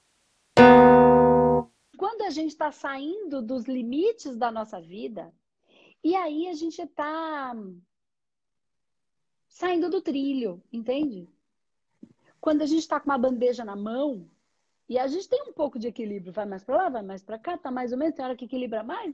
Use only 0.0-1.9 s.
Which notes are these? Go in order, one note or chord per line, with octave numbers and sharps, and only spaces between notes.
D#2 B3